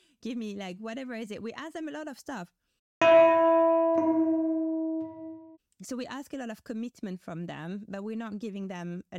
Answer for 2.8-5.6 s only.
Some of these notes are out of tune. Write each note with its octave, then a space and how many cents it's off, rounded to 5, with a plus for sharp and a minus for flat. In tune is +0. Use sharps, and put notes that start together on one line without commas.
E4 +0
E4 -45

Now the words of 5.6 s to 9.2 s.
So we ask a lot of commitment from them, but we're not giving them a